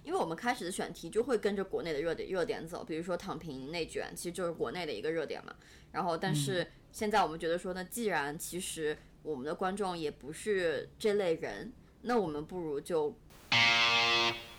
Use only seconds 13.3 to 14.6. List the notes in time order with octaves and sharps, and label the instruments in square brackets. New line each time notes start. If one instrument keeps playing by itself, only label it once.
[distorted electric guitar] A#2